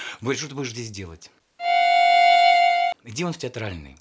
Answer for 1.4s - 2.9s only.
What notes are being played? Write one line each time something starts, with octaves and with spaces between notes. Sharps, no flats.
F5 F#5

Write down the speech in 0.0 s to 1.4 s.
говорит, что ты будешь здесь делать?